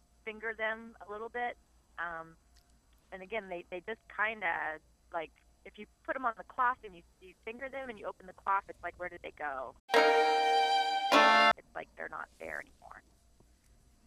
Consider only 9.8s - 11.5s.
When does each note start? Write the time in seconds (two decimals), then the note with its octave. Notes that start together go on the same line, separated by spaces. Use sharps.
9.94 A#3 D#4 A#4 G5
11.12 A3 D4 F4 F5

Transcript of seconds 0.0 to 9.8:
finger them a little bit. Um, and again, they they just kind of like if you put them on the cloth and you you finger them and you open the cloth, it's like where did they go?